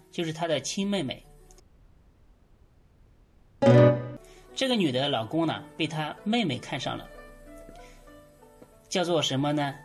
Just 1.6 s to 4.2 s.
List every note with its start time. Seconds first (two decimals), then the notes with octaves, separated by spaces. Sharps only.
3.62 C#4
3.66 B2
3.70 B3
3.74 D4
3.78 G#2